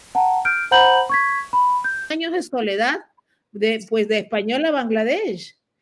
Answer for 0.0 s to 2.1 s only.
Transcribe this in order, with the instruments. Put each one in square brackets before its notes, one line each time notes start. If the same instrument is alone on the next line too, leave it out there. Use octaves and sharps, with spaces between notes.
[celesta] F#5 A5 A#5
F6 G6 D7
C5 F#5 A#5 B5 G6 F#7
C#6 G#6 B6
B5
G6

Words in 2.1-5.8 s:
años de soledad, de, pues de español a Bangladesh.